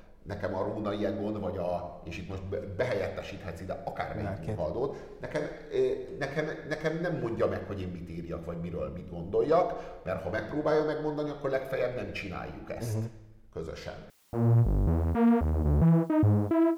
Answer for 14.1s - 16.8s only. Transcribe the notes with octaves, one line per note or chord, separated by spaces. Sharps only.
A#2
G1
E2
A#3
D#2
D2
E3
D#4
G#2
E4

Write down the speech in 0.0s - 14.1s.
nekem a Róna Jegon, vagy a, és itt most behelyettesíthetsz ide akármelyik munkahadót, nekem, nekem, nekem nem mondja meg, hogy én mit írjak, vagy miről mit gondoljak, mert ha megpróbálja megmondani, akkor legfeljebb nem csináljuk ezt uh-huh. közösen.